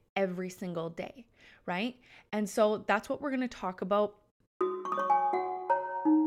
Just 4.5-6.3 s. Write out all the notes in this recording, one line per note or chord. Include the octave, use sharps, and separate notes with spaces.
F#4 D#6
C#6
D#6
C#5 C#6
G#5
F#4 F#5
C#5 A#5
D#4